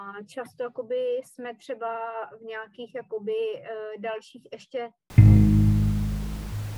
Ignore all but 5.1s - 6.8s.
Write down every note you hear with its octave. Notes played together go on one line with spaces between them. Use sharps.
G#1 G#2